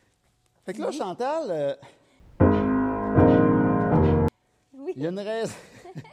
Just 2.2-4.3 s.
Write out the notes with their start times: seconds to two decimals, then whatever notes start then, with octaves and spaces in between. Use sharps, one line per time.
2.40 G#1 G#2 G#3 C4
3.15 A#1 G#2 D#3 C4 D#4
3.91 F1 D#2 D#3 A#3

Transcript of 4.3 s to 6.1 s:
Oui. il y a une raison.